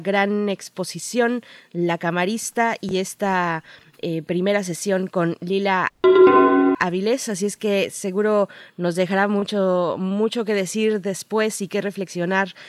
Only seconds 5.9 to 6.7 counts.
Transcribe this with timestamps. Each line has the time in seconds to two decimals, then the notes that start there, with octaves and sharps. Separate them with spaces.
6.04 F#4
6.15 F#4
6.27 C#4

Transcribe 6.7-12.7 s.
Avilés, así es que seguro nos dejará mucho, mucho que decir después y que reflexionar